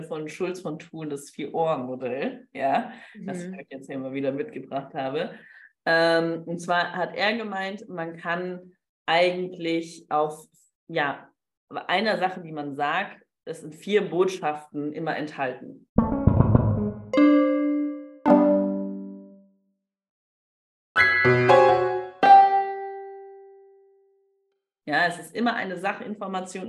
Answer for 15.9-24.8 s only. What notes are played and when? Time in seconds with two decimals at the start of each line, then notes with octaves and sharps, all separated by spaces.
15.98 A3
16.12 C#4
16.27 F#2
16.39 G#2
16.54 G#2
16.77 G#3
17.13 D4 C5
18.26 G3 B3 D4
20.96 E6 F#6 G#6 B6 C7
21.25 B2
21.48 F#4 G4 C5 C#5 G#5
21.68 F#4
22.23 G4 G5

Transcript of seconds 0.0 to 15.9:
von Schulz von Thun, das Vier-Ohren-Modell. Ja, mhm. das ich jetzt hier mal wieder mitgebracht habe. Ähm, und zwar hat er gemeint, man kann eigentlich auf, ja, einer Sache, die man sagt, es sind vier Botschaften immer enthalten.